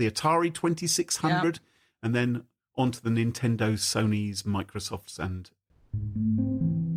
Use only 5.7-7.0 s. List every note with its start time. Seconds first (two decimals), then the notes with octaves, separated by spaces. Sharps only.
5.93 G#2
6.15 A3
6.38 C4
6.61 E3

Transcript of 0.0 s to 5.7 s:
The Atari 2600, and then onto the Nintendo, Sony's, Microsoft's, and